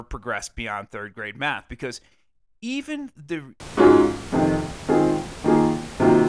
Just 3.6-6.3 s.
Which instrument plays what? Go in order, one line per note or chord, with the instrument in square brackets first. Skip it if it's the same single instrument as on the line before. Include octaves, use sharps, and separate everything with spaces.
[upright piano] G#2 F#3 C#4 F4 G#4
F2 C3 D#3
D#3 G#3 C4 F4 G#4
D#3 A#3 F4 G#4
C3 D#3 F#3 A#3 F4